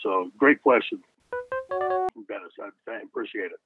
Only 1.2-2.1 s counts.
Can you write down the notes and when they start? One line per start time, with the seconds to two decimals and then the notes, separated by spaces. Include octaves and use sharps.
1.33 B4
1.52 C5
1.71 F#4 C#5
1.81 D5
1.90 C#5